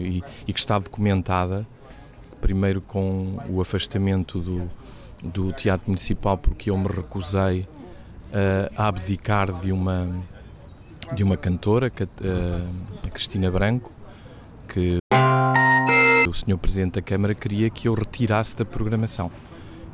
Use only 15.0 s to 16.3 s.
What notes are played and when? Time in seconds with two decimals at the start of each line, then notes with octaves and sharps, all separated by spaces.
15.11 C3 C4 F5
15.56 A#5
15.89 A#4 E6 C7